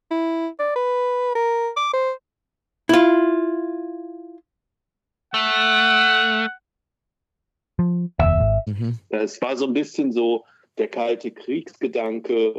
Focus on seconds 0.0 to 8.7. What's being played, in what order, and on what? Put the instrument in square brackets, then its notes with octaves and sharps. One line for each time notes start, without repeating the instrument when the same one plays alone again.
[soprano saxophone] E4
D5
B4
A#4
D6
C5
[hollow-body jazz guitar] E4 F4
[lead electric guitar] A3 [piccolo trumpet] F#5
[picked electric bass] F3
[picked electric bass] F1 D#2 [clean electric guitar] E5
[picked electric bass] G#1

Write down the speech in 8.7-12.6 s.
Mhm. Es war so ein bisschen so der kalte Kriegsgedanke.